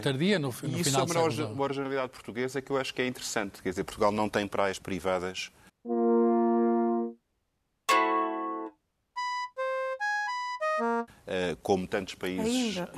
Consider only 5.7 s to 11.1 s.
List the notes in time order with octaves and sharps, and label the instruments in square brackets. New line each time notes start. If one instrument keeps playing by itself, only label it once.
[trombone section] A#3 F4
[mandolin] A3 C4 E4 F#4
[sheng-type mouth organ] B5
C5
G#5
B5
D#5
A#3